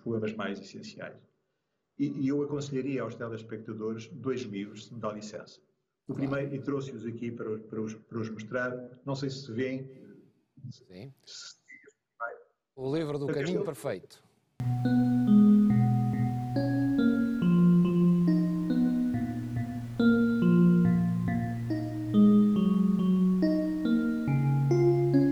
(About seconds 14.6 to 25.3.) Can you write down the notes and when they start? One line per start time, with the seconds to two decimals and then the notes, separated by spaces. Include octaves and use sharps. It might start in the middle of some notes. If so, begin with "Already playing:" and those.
Already playing: B2
14.85 B3
15.27 G#3
15.70 B2
16.13 B2
16.56 C#4
16.98 A#3
17.42 F3
17.85 F3
18.28 D#4
18.70 B3
19.14 A#2
19.56 A#2
20.00 A#3
20.42 F3
20.85 A#2
21.28 A#2
21.70 D#4
22.14 G#3
22.56 F#3
22.99 F#3
23.42 D#4
23.85 A#3
24.28 C#3
24.71 F4
25.14 C#4